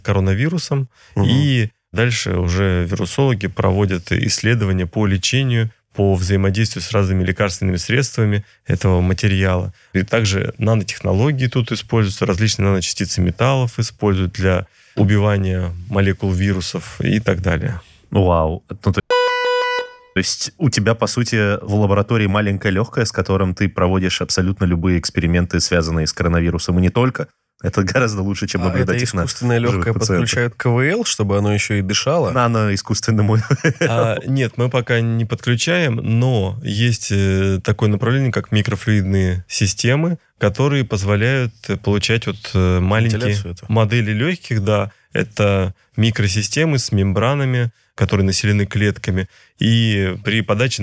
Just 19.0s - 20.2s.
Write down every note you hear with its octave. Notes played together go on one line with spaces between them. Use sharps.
B4 B5